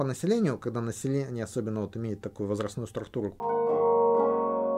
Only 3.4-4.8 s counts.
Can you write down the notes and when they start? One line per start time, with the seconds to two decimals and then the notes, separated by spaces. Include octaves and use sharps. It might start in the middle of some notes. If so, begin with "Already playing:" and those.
Already playing: G#2 D#3 A#3 C5
3.49 F#5
3.66 G#2 D#3 F#3 A#3
4.14 G#2 F#3 C#4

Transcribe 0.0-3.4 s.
населению, когда население особенно вот имеет такую возрастную структуру,